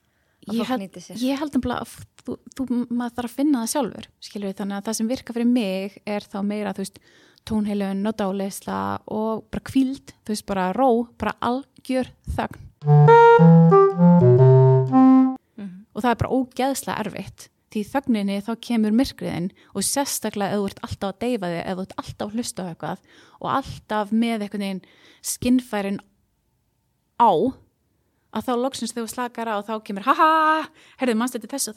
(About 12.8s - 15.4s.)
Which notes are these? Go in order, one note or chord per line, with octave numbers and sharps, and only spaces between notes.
D3
A#4
E3
G4
F3
B2
C3
C4